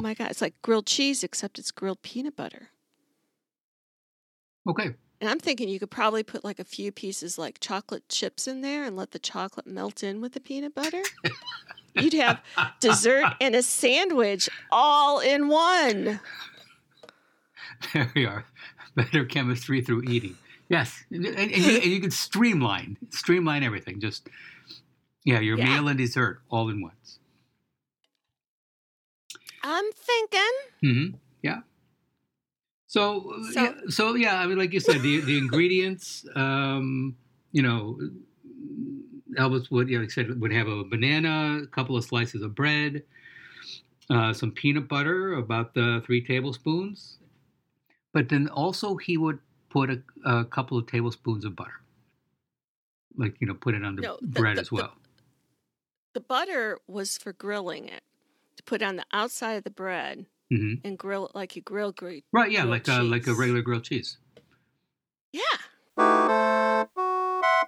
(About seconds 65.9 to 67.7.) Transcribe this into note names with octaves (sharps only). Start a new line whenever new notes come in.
A3 D#4 E4 F#4 G4 B4
A3 A4 C5
F#4
E5 F#5 C6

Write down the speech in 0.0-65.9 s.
my god, it's like grilled cheese except it's grilled peanut butter. okay. And I'm thinking you could probably put like a few pieces like chocolate chips in there and let the chocolate melt in with the peanut butter. You'd have dessert and a sandwich all in one. There we are. Better chemistry through eating. Yes, and, and, and you, and you can streamline, streamline everything. Just yeah, your Yeah. meal and dessert all in once. I'm thinking. hmm Yeah. So, So- yeah, so yeah, I mean, like you said, the the ingredients, um, you know, Elvis would, you know, like I said, would have a banana, a couple of slices of bread, uh, some peanut butter, about the three tablespoons, but then also he would put a, a couple of tablespoons of butter, like you know, put it on the No, the- bread the- as well. The butter was for grilling it, to put on the outside of the bread hmm and grill it like you grill grilled. Right? Yeah, grilled like uh, like a regular grilled cheese. Yeah.